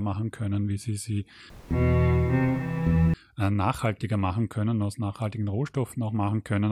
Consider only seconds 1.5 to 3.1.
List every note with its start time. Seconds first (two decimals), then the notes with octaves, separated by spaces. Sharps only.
1.70 E2 B2
2.28 C3
2.57 E3
2.86 E2